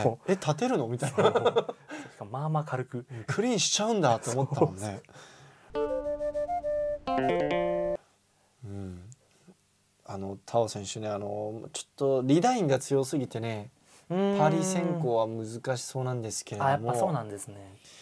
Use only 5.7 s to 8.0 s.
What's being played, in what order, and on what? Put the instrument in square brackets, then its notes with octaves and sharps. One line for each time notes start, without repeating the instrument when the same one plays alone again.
[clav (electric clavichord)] D4 [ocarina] A4
[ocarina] C5
D5
D5
D5
F5
D5
[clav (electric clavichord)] C4 [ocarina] F5
[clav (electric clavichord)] C3 [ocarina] F5
[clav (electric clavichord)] F3 [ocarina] A4
[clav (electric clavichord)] D3 [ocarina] C5
[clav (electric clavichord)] F3 [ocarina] D5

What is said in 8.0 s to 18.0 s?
う。ん、あのタオ選手ねあのちょっとリダインが強すぎてねパリ選考は難しそうなんですけれども。あやっぱそうなんですね